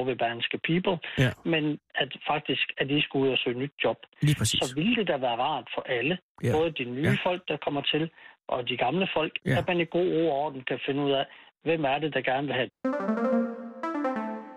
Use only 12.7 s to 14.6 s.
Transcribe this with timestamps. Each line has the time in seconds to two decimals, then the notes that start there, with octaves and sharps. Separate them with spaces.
12.84 C4
12.93 D4
13.00 G3
13.08 A3
13.17 A#3
13.24 C4
13.32 A#3
13.83 E4
13.94 D4
14.04 C4
14.16 A3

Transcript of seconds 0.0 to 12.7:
ved Berlingske People, Ja. men at faktisk, at de skulle ud og søge nyt job. Så ville det da være rart for alle, Ja. både de nye Ja. folk, der kommer til, og de gamle folk, ja. at man i god ro og orden kan finde ud af, hvem er det, der gerne vil have